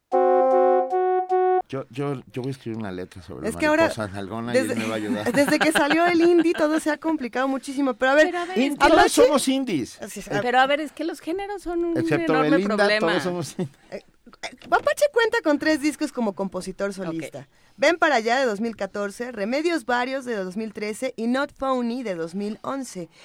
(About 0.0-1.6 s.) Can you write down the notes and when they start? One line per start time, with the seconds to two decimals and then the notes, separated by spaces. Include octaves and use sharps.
0.13 C4 F#4
0.52 F#4
0.91 F#4
1.30 F#4